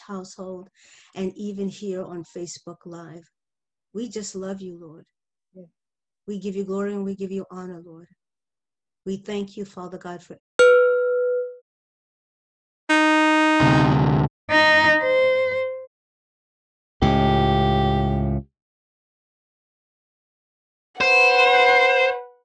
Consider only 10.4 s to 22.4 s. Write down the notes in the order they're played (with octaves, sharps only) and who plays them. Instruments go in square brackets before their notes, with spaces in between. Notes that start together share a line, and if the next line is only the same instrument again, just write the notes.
[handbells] B4 F6
[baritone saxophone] D#4
[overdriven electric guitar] D2 C3
[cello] D#4
C5
[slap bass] C#2 A2 [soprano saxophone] G4
[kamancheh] B4 F#5 [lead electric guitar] C5